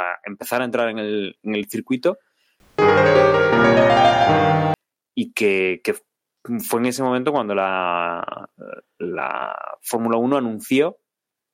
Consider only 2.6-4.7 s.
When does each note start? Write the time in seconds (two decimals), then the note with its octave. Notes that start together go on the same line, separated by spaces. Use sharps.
2.78 D#3 G#4
2.82 G2
2.88 A#4
2.97 C5
3.06 C#5
3.15 G4
3.34 A#4
3.52 C2 A#2 A#4
3.64 C#5
3.77 D#5
3.90 F5
3.97 G5
4.05 F5
4.13 G5
4.21 F5
4.27 G2 D#3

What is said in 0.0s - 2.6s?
empezar a entrar en el, en el circuito